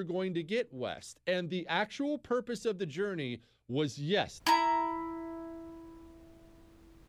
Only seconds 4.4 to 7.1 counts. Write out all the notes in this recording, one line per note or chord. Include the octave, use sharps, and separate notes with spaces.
E4 A#5